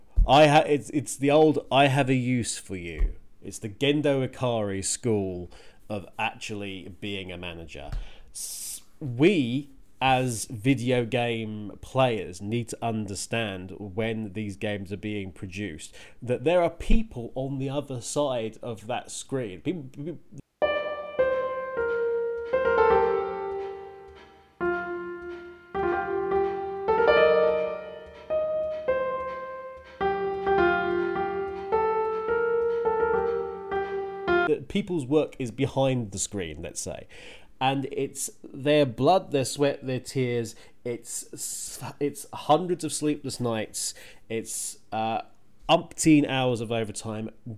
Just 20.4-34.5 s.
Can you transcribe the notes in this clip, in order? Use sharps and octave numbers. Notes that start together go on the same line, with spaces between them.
D5
C5
A#4
C5
A#4
A4
G4
F4
G4
F4
G4
G4
A4
A#4
D5
D#5
D#5
C5
G4
G4
F4
G4
A4
A#4
A4
A#4
G4
G4
F4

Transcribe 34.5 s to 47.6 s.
people's work is behind the screen let's say and it's their blood, their sweat, their tears. It's it's hundreds of sleepless nights. It's uh, umpteen hours of overtime.